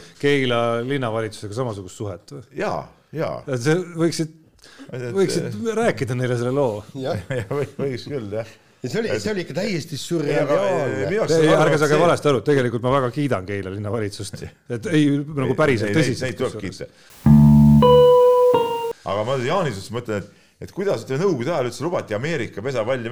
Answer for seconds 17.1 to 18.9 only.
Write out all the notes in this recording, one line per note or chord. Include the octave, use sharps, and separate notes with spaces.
D2
B4
A#4